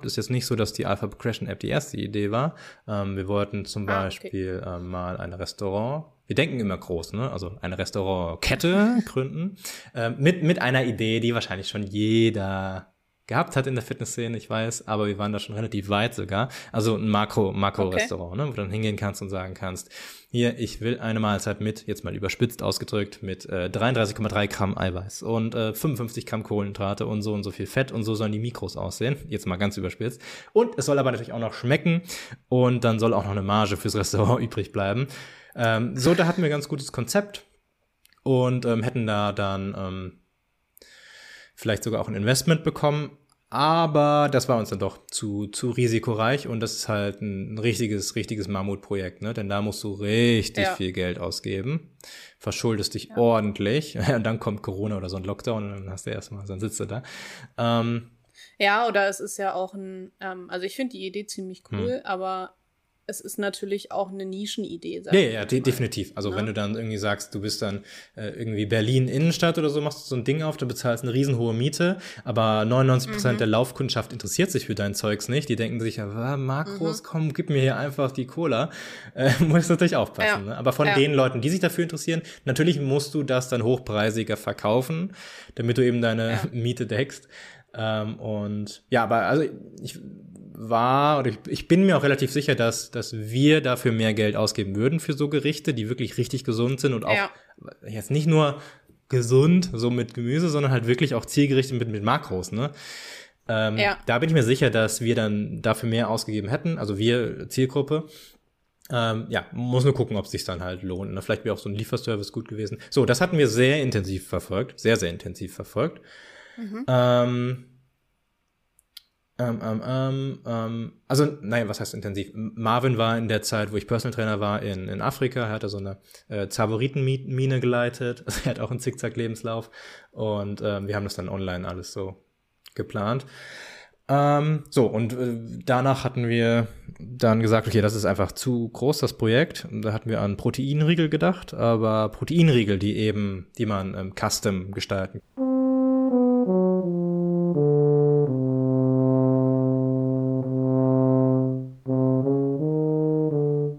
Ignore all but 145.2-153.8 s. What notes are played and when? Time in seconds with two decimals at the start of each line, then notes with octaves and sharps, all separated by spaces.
145.38 C4
146.11 B3
146.46 F#3
146.83 F3
147.55 D3
148.27 C3
150.43 C3
151.87 C3
152.23 C#3
152.59 D#3
153.31 D3